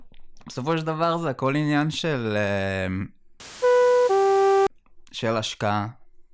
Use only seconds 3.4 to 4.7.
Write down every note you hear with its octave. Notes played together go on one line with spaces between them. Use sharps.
B4
G4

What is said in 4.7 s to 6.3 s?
של השקעה.